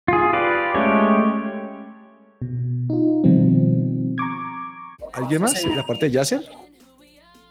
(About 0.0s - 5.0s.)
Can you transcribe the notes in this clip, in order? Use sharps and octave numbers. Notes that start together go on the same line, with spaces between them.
F4 G#4
F4 G4 B4 D5
G#3 A3 C#4 G4 C#5
B2
D#4 F4
B2 D#3 F3 G3 C4
A#5 C#6 D6 G#6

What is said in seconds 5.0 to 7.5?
¿Alguien más? ¿La parte de Yasser?